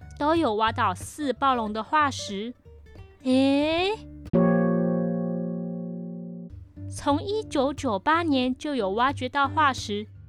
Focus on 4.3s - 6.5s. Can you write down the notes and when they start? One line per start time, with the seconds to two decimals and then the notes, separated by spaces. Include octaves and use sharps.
4.33 F3 A#3 G4 C#5